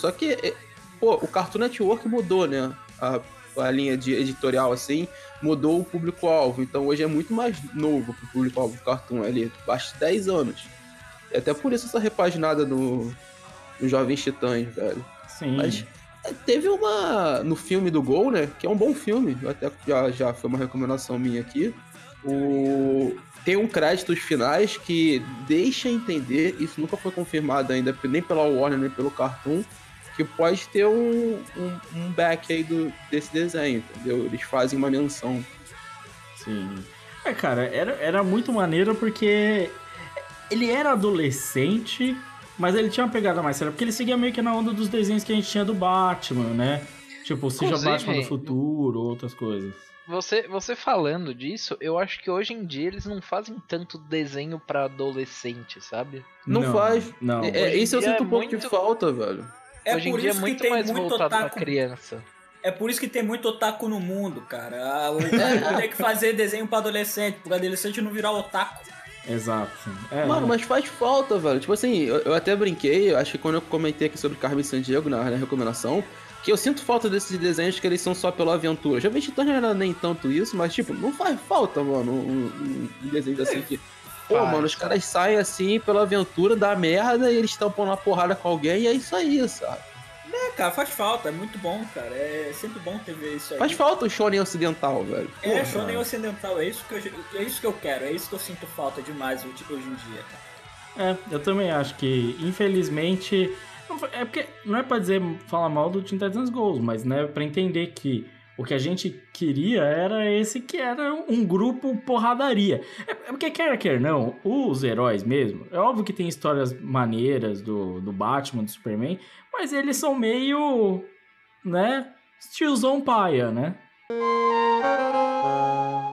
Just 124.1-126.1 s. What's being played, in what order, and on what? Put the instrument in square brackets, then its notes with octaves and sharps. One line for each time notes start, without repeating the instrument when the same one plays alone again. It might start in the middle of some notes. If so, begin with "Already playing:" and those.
Already playing: [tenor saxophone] A#3
[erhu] C6
A#5
[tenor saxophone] C#4 [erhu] G5
[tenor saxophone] C4
[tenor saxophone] C4 [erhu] G#5
[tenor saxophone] C#3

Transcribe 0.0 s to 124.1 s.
Só que, é, pô, o Cartoon Network mudou, né? A, a linha de editorial, assim, mudou o público-alvo. Então hoje é muito mais novo pro público-alvo do Cartoon, ali, de 10 anos. É até por isso essa repaginada no, no Jovens Titãs, velho. Sim. Mas é, teve uma. No filme do Gol, né? Que é um bom filme. Até já, já foi uma recomendação minha aqui. O. Tem um créditos finais que deixa entender, isso nunca foi confirmado ainda, nem pela Warner nem pelo Cartoon, que pode ter um, um, um back aí do, desse desenho, entendeu? Eles fazem uma menção. Sim. É, cara, era, era muito maneiro porque ele era adolescente, mas ele tinha uma pegada mais séria, porque ele seguia meio que na onda dos desenhos que a gente tinha do Batman, né? Tipo, seja Inclusive, Batman do futuro, outras coisas. Você, você falando disso, eu acho que hoje em dia eles não fazem tanto desenho pra adolescente, sabe? Não, faz. Não. É, é, Hoje em isso eu dia sinto é um pouco de muito- falta, velho. É hoje em por dia é isso que muito tem mais muito voltado pra otaku. criança. É por isso que tem muito otaku no mundo, cara. Ah, O tem que fazer desenho pra adolescente, pro adolescente não virar otaku. Exato. É, Mano, mas faz falta, velho. Tipo assim, eu, eu até brinquei, eu acho que quando eu comentei aqui sobre Carmen Sandiego na, na recomendação, que eu sinto falta desses desenhos que eles são só pela aventura. Já vi Titãs não era nem tanto isso, mas tipo, não faz falta, mano, um, um- desenho assim que. Pô, Faz, mano, os caras saem assim pela aventura, dá merda e eles estão pondo uma porrada com alguém e é isso aí, sabe? É, cara, faz falta, é muito bom, cara. É sempre bom ter ver isso aí. Faz falta o shonen ocidental, velho. É, Porra. shonen ocidental, é isso, que eu, é isso que eu quero, é isso que eu sinto falta demais hoje hoje em dia, cara. É, eu também acho que, infelizmente. É porque não é pra dizer falar mal do Teen Titans Goals, mas né, pra entender que o que a gente queria era esse que era um grupo porradaria. É, é porque quer quer não, os heróis mesmo, é óbvio que tem histórias maneiras do, do Batman, do Superman, mas eles são meio, né, tiozão paia, né?